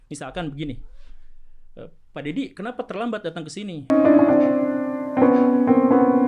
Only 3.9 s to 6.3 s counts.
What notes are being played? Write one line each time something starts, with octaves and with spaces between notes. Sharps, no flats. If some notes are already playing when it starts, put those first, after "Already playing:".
Already playing: C4 C#4 D#4
D4 E4
C#4
C4 D4
C4
B3 C#4
A#3 C4
B3 C#4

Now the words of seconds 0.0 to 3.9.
Misalkan begini, eh, Pak Deddy, kenapa terlambat datang ke sini?